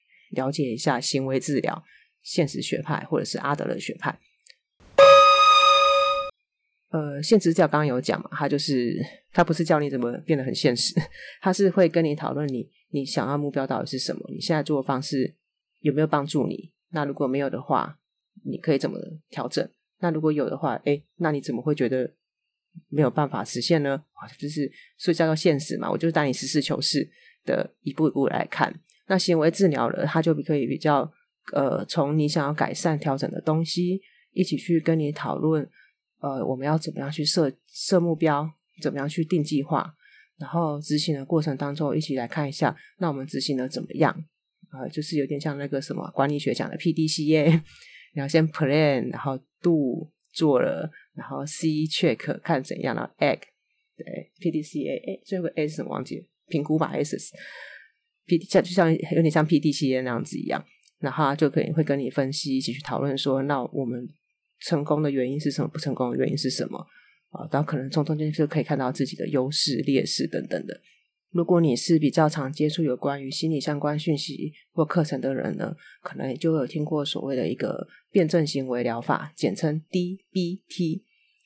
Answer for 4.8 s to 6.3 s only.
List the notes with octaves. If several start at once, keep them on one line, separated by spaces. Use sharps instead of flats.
C#5 D#6